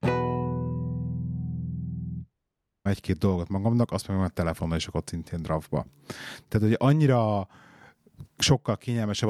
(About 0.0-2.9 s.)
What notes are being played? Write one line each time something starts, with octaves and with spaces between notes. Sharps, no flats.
B1 E2 B2 F#4 B4